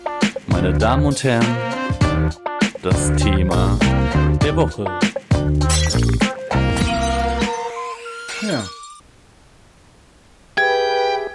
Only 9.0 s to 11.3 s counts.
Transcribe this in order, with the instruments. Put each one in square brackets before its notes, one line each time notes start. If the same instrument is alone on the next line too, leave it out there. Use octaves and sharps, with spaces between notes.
[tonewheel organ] G4 G#4 E5 [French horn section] B4 [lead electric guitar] G5 [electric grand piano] G#6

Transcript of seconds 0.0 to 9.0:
Meine Damen und Herren, das Thema der Woche. Ja.